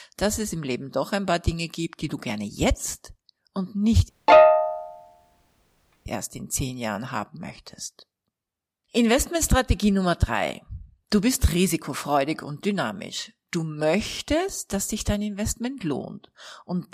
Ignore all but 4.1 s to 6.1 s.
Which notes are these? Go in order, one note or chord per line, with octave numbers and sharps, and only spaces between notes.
D#5 F5 A5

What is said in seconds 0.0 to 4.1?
dass es im Leben doch ein paar Dinge gibt, die du gerne jetzt und nicht